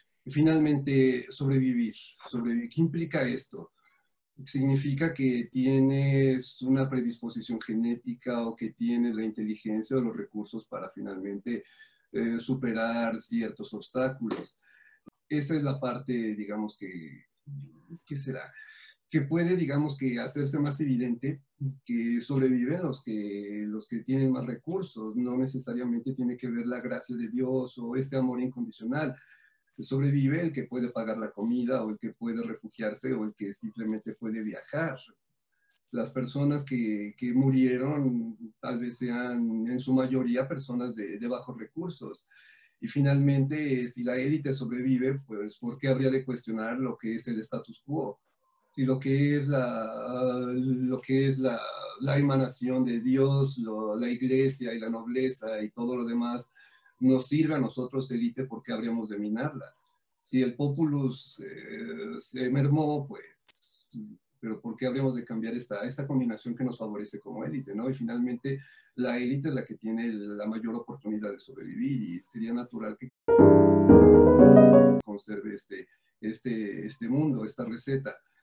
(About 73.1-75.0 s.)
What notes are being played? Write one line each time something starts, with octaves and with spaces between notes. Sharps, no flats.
A#4
G2 E3 G3 G#4
E2 D#3 G#3 A#4
G#4
A#4
B4
C#3 G3 B3 C#5
D#5
C#5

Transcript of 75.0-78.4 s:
conserve este, este, este mundo, esta receta.